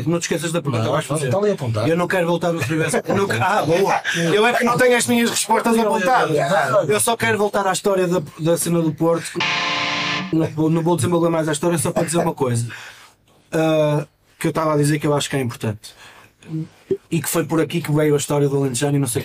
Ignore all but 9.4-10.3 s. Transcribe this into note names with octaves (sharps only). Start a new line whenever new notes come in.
D3 F3